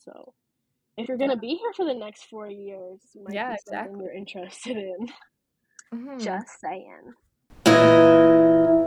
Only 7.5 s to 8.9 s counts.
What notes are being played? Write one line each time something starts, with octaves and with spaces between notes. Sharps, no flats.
A#2 E3 E4 D#5